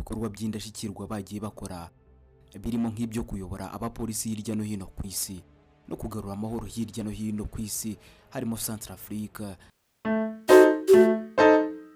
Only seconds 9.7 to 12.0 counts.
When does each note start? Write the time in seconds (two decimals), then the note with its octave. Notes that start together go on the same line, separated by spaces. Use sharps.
10.05 A3
10.49 D#4 F#4 A4 C5
10.88 G4
10.93 A3 F#4
11.38 D#4 A4 C5